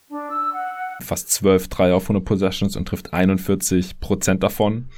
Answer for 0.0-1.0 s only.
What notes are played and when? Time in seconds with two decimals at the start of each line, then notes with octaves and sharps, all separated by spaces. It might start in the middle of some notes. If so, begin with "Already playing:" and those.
0.09 D4
0.29 E6
0.53 F#5